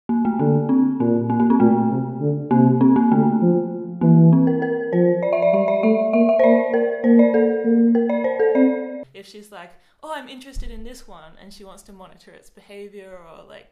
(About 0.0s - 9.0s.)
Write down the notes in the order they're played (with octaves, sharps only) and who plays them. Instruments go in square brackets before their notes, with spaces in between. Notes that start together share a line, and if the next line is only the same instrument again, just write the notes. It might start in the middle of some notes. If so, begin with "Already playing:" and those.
[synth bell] A#3
A3
[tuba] D3 [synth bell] A#3
[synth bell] C4
[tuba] A#2 [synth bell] A#3
[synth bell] A#3
A#3
C4
[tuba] A#2 [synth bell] A3
[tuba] C3
D3
[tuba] C3 [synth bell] A#3
[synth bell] C4
A#3
[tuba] D3 [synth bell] A3
[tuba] F3
[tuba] E3 [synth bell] A#3
[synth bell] C4
A#4
A#4
[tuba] F3 [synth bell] C5
[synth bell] D5
E5
D5
[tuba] G3 [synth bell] E5
[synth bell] D5
[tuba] A3 [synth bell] E5
[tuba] A#3 [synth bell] E5
[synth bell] E5
C5
[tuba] A#3 [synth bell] D5
[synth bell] A#4
[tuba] A#3 [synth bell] C5
[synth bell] D5
A4
[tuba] A#3
[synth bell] A#4
D5
C5
A4
[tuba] C4 [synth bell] D5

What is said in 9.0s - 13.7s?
if she's like, oh, I'm interested in this one, and she wants to monitor its behavior or like